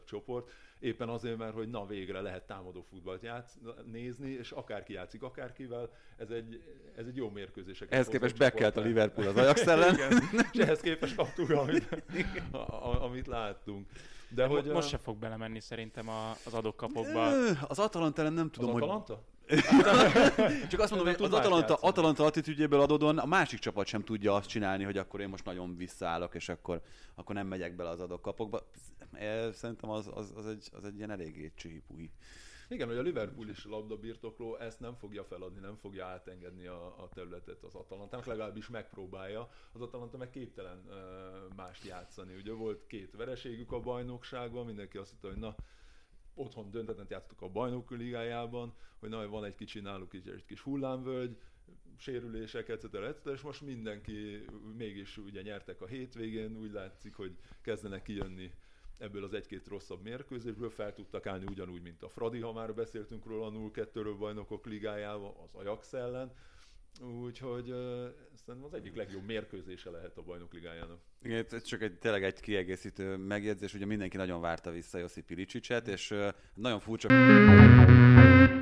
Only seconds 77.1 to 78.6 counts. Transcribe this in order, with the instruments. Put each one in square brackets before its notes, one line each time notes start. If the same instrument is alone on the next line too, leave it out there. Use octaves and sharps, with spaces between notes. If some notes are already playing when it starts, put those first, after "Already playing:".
Already playing: [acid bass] B2 [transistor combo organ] C4
[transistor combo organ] G#3
[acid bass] G2
[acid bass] F#2 [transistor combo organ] B2
[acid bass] F#2
[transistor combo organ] B2
[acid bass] F#2 [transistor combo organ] C4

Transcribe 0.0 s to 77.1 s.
csoport, éppen azért, mert hogy na végre lehet támadó futballt játsz, nézni, és akárki játszik akárkivel, ez egy, ez egy jó mérkőzés. Ehhez képest bekelt a Liverpool az Ajax ellen. Igen, és ehhez képest kaptuk, amit, amit láttunk. De, hogy, most se fog belemenni szerintem az adókapokba. Az Atalanta nem tudom, az hogy... Atalanta? Csak azt mondom, hogy az Atalanta, Atalanta attitűdjéből adódóan a másik csapat sem tudja azt csinálni, hogy akkor én most nagyon visszaállok, és akkor, akkor nem megyek bele az adókapokba. Szerintem az, az, az, egy, az egy ilyen eléggé csihipuhi. Igen, hogy a Liverpool is labdabirtokló ezt nem fogja feladni, nem fogja átengedni a, a területet az Atalantának, legalábbis megpróbálja. Az Atalanta meg képtelen uh, mást játszani. Ugye volt két vereségük a bajnokságban, mindenki azt hitte, hogy na, otthon döntetlen játszottak a bajnok ligájában, hogy na, van egy kicsi náluk egy, egy kis hullámvölgy, sérülések, etc., etc., és most mindenki mégis ugye nyertek a hétvégén, úgy látszik, hogy kezdenek kijönni ebből az egy-két rosszabb mérkőzésből fel tudtak állni ugyanúgy, mint a Fradi, ha már beszéltünk róla a 0-2-ről bajnokok ligájával, az Ajax ellen. Úgyhogy uh, szerintem az egyik legjobb mérkőzése lehet a bajnok ligájának. Igen, ez csak egy, tényleg egy kiegészítő megjegyzés, ugye mindenki nagyon várta vissza Josip Pilicicset, és uh, nagyon furcsa